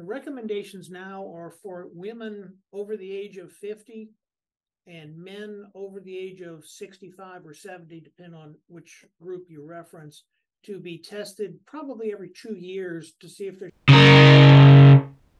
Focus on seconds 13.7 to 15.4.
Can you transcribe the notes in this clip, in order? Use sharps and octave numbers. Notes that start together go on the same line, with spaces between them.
C#3 A#4